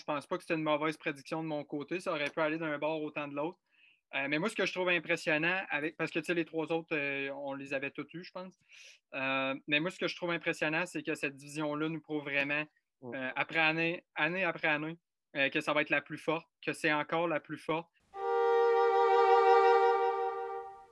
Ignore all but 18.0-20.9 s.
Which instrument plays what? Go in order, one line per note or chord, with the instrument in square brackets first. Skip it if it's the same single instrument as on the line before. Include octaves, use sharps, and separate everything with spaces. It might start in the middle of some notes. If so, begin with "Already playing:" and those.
[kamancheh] G4 A#4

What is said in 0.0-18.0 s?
Je ne pense pas que c'était une mauvaise prédiction de mon côté. Ça aurait pu aller d'un bord autant de l'autre. Euh, mais moi, ce que je trouve impressionnant, avec, parce que les trois autres, euh, on les avait tous eus, je pense. Euh, mais moi, ce que je trouve impressionnant, c'est que cette division-là nous prouve vraiment, après année, année après année, que ça va être la plus forte, que c'est encore la plus forte.